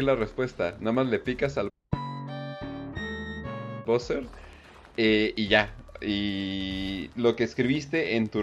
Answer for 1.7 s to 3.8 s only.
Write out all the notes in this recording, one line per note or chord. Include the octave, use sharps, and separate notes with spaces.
C#3 A#3 B5
D5 G5
D1 C#4
D#2 G#3 A3 A4 A#6
A#2 C#3 G#3 C#5